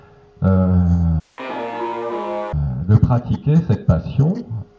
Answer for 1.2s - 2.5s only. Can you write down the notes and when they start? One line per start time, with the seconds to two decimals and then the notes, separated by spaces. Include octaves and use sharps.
1.40 C3
1.49 A#2 D#4
1.73 D#4
1.80 F4
2.10 G#2 F4